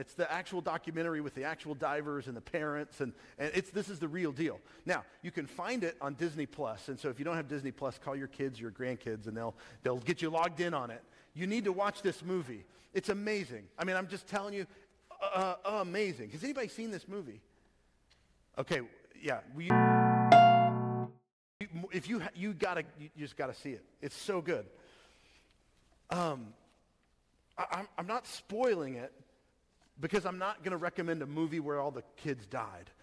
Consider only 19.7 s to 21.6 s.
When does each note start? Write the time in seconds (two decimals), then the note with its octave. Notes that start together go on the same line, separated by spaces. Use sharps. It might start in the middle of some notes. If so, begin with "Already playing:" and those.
Already playing: B2 F#3 A3
20.32 F5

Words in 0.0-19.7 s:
It's the actual documentary with the actual divers and the parents, and, and it's, this is the real deal. Now, you can find it on Disney Plus, and so if you don't have Disney Plus, call your kids, your grandkids, and they'll, they'll get you logged in on it. You need to watch this movie. It's amazing. I mean, I'm just telling you, uh, uh, amazing. Has anybody seen this movie? Okay, yeah.